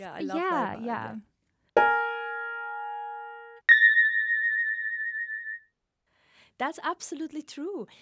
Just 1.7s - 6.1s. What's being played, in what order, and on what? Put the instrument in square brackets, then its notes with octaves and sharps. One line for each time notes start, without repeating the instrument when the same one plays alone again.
[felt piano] A#4 G#5
[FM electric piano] A6 A#6